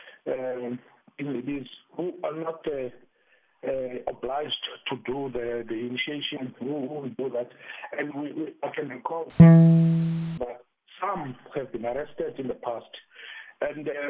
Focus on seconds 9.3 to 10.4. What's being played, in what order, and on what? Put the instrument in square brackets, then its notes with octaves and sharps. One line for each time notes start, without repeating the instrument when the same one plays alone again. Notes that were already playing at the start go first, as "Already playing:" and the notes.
[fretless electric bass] E3